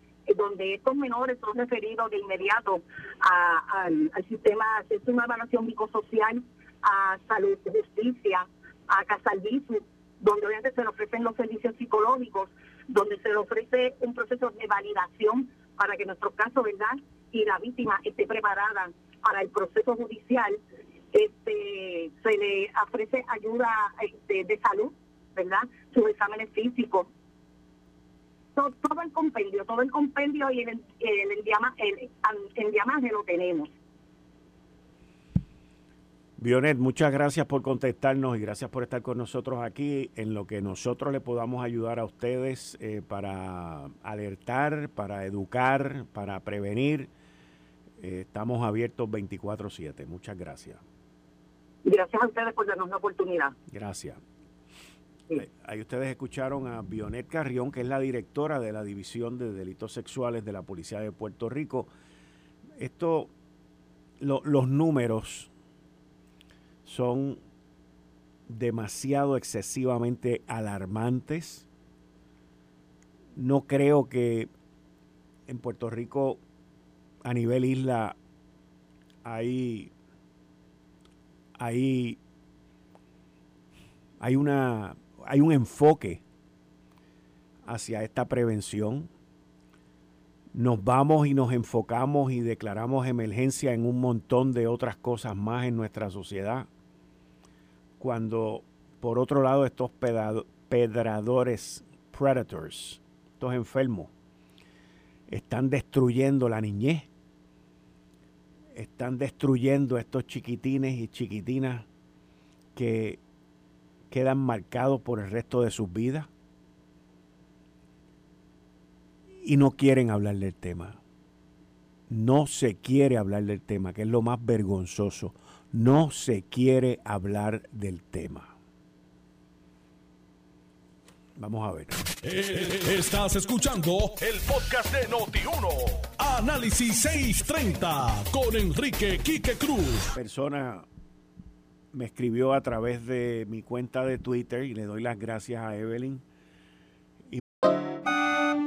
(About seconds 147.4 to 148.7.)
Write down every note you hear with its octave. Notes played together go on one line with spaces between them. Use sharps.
D3 F#3 E4 C5 D#5 E5
D4 F#5 G5 D#6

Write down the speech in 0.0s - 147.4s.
eh, donde estos menores son referidos de inmediato al, sistema, de una evaluación psicosocial, a salud, justicia, a Casalvisu, donde obviamente se le ofrecen los servicios psicológicos, donde se le ofrece un proceso de validación para que nuestro caso, ¿verdad? Y la víctima esté preparada para el proceso judicial, este, se le ofrece ayuda este, de salud, ¿verdad? Sus exámenes físicos. Todo, el compendio, todo el compendio y el, el, el, el, lo tenemos. Bionet, muchas gracias por contestarnos y gracias por estar con nosotros aquí en lo que nosotros le podamos ayudar a ustedes eh, para alertar, para educar, para prevenir eh, estamos abiertos 24/7. Muchas gracias. Gracias a ustedes por darnos la oportunidad. Gracias. Ahí ustedes escucharon a Bionet Carrión, que es la directora de la División de Delitos Sexuales de la Policía de Puerto Rico. Esto, los números son demasiado excesivamente alarmantes. No creo que en Puerto Rico a nivel isla hay, hay, hay, una, hay un enfoque hacia esta prevención. Nos vamos y nos enfocamos y declaramos emergencia en un montón de otras cosas más en nuestra sociedad. Cuando, por otro lado, estos pedradores, predators, estos enfermos, están destruyendo la niñez están destruyendo a estos chiquitines y chiquitinas que quedan marcados por el resto de sus vidas y no quieren hablar del tema. No se quiere hablar del tema, que es lo más vergonzoso. No se quiere hablar del tema. Vamos a ver. Eh, estás escuchando el podcast de Noti1. Análisis 630 con Enrique Quique Cruz. Persona me escribió a través de mi cuenta de Twitter y le doy las gracias a Evelyn. Y